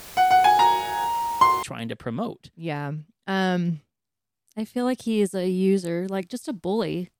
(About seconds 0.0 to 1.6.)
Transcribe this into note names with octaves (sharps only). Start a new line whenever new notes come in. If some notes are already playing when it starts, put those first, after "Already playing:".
F#5
F#5
G#5
A#5
C6